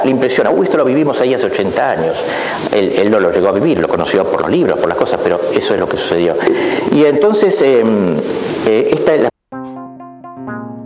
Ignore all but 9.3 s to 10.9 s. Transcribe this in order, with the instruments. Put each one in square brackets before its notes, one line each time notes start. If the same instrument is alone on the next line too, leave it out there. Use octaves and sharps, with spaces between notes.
[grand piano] C3 [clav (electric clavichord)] C4
[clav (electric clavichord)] F4
F4
F4
[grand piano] C3
[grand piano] A#2 [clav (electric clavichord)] G#3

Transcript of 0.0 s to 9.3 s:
le impresiona. Uy, esto lo vivimos ahí hace 80 años. Él, no lo llegó a vivir, lo conoció por los libros, por las cosas, pero eso es lo que sucedió. Y entonces, em, eh, esta es la